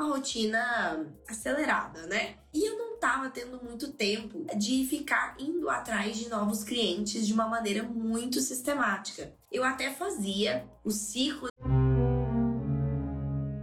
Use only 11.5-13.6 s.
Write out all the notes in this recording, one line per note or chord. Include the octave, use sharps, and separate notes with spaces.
C2 C3 C4
B3
A#3
D2 C#3 A3
G#3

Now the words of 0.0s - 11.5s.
rotina acelerada, né? E eu não tava tendo muito tempo de ficar indo atrás de novos clientes de uma maneira muito sistemática. Eu até fazia o ciclo